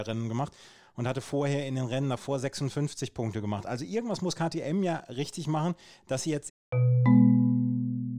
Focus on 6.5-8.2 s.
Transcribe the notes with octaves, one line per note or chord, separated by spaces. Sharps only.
B2
G#3 B3